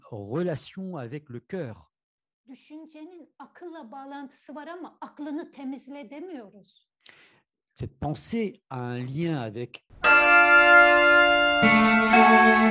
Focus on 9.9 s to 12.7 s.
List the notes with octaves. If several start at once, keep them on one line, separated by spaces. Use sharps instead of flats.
D4 F4 F5 F6
A3
F#4 G#5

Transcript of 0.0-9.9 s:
relation avec le cœur. Cette pensée a un lien avec